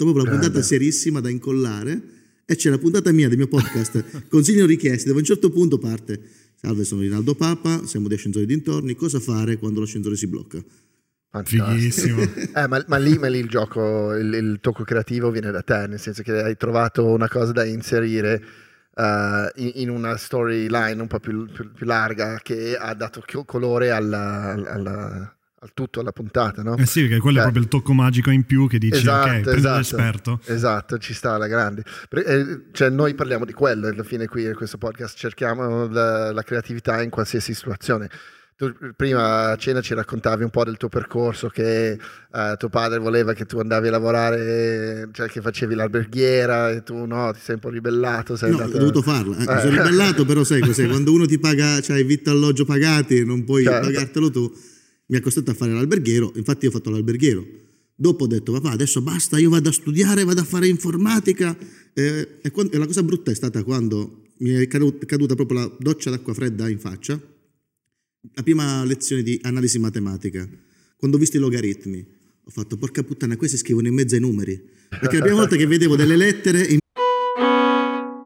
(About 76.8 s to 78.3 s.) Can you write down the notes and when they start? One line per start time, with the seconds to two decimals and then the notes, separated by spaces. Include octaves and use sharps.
76.96 B4
77.36 B3 C#4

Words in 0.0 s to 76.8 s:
proprio una puntata serissima da incollare e c'è la puntata mia del mio podcast, consigli richiesti, dove a un certo punto parte Salve, sono Rinaldo Papa, siamo di Ascensori dintorni. Cosa fare quando l'ascensore si blocca? Fighissimo. eh, ma, ma, lì, ma, lì, il gioco, il, il, tocco creativo viene da te, nel senso che hai trovato una cosa da inserire uh, in, in, una storyline un po' più, più, più, larga che ha dato colore alla, alla al tutto alla puntata, no? Eh sì, perché quello eh. è proprio il tocco magico in più che dici, esatto, ok, prendi esatto, l'esperto. Esatto, ci sta alla grande. Eh, cioè, noi parliamo di quello, alla fine qui in questo podcast cerchiamo la, la creatività in qualsiasi situazione. Tu prima a cena ci raccontavi un po' del tuo percorso che uh, tuo padre voleva che tu andavi a lavorare, cioè che facevi l'alberghiera e tu no, ti sei un po' ribellato. Sei no, andato... ho dovuto farla. Eh. Mi sono ribellato, però sai cos'è? Quando uno ti paga, cioè vitto alloggio pagati, non puoi certo. pagartelo tu mi ha costretto a fare l'alberghiero, infatti io ho fatto l'alberghiero. Dopo ho detto, papà, adesso basta, io vado a studiare, vado a fare informatica. Eh, e, quando, e, la cosa brutta è stata quando mi è caduta proprio la doccia d'acqua fredda in faccia, la prima lezione di analisi matematica, quando ho visto i logaritmi. Ho fatto, porca puttana, questi scrivono in mezzo ai numeri. Perché la prima volta che vedevo delle lettere in